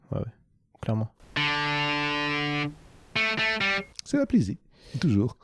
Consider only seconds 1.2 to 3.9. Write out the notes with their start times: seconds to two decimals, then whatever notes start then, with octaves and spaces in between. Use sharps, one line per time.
1.37 D3
3.16 A3
3.38 A3
3.61 G3